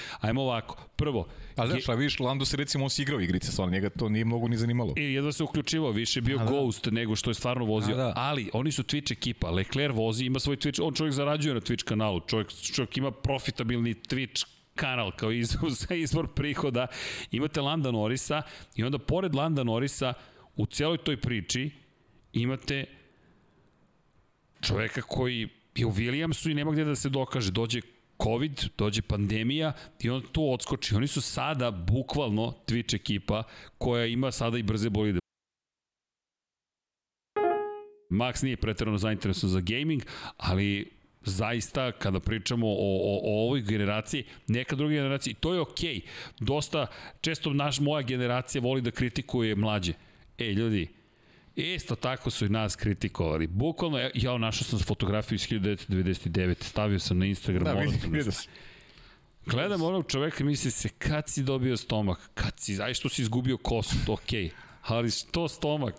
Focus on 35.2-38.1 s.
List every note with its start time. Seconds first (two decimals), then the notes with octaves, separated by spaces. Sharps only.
37.36 G#4
37.43 F4
37.50 G#4